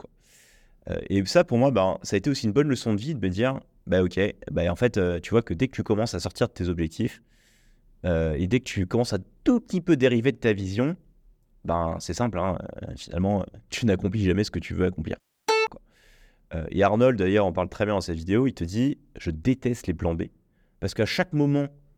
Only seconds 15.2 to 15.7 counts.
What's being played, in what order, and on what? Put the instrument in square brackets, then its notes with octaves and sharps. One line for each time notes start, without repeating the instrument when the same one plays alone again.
[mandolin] A4